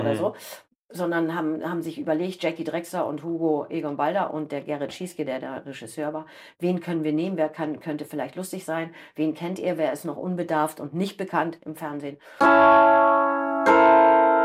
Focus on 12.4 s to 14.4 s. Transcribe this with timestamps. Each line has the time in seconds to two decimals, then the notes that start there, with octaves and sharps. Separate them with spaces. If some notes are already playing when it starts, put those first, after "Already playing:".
12.41 C#4 E4 C#5 A5
13.66 E4 A4 A#4 C5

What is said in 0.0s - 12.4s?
oder so sondern haben, haben sich überlegt, Jackie Drexler und Hugo Egon Balder und der Gerrit Schieske, der der Regisseur war, wen können wir nehmen, wer kann, könnte vielleicht lustig sein, wen kennt ihr, wer ist noch unbedarft und nicht bekannt im Fernsehen.